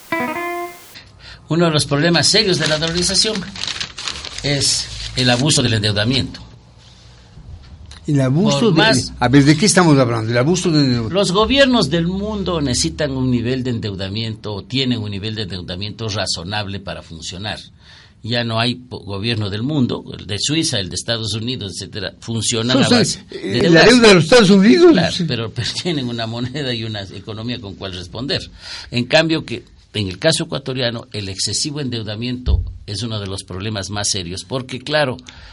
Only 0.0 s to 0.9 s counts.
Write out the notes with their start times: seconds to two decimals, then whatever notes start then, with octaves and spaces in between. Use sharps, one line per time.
0.12 E4
0.20 B3
0.28 D#4
0.35 F4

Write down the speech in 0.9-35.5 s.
uno de los problemas serios de la dolarización es el abuso del endeudamiento. El abuso de... a ver, ¿de qué estamos hablando? El abuso de... Los gobiernos del mundo necesitan un nivel de endeudamiento o tienen un nivel de endeudamiento razonable para funcionar. Ya no hay gobierno del mundo, el de Suiza, el de Estados Unidos, etcétera, funcionan a base de la deuda de los Estados Unidos. pero, pero tienen una moneda y una economía con cual responder. En cambio que en el caso ecuatoriano, el excesivo endeudamiento es uno de los problemas más serios, porque claro,